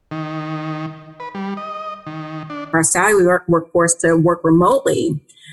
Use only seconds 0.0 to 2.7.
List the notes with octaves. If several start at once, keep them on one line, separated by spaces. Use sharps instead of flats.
D#3
B4
G3
D#5
D#3
D4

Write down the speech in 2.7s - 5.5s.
our salary work- workforce to work remotely